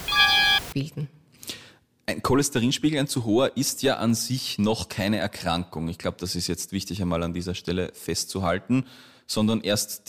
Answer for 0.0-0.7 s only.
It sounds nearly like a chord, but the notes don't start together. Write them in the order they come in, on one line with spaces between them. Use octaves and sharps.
G#5 D6 G#6 G5